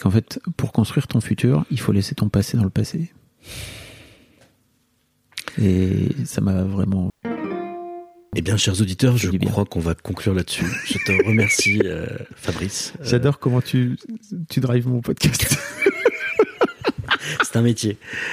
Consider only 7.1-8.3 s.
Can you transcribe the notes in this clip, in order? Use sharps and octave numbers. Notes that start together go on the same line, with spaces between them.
A#3
E4
D#4
G3
F4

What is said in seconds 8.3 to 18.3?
Eh bien, chers auditeurs, je bien. crois qu'on va conclure là-dessus. Je te remercie, euh, Fabrice. Euh, J'adore comment tu, tu drives mon podcast. C'est un métier.